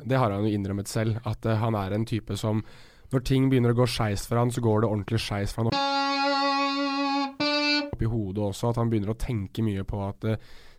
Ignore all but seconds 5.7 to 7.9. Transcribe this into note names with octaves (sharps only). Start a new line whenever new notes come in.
C#4
D4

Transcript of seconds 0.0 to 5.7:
Det har han jo innrømmet selv. At uh, han er en type som Når ting begynner å gå skeis for han, så går det ordentlig skeis for han